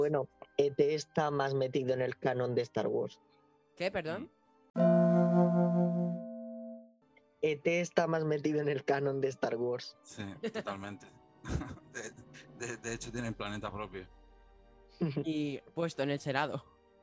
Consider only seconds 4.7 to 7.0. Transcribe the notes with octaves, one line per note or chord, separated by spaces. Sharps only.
F3 A#3 C5 E5